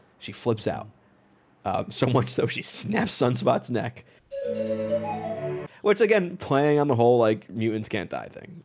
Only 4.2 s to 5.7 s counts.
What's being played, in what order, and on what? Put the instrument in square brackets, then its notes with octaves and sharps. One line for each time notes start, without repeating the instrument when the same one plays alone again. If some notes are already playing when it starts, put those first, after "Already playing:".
[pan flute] C#5
[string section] G#2 E3 A3 [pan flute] B4
[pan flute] C#5
C#5
C#5
D5
G#5
F#5
E5
[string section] D3 F#3 [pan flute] E5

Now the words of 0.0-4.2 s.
She flips out. Um, so much so she snaps Sunspot's neck.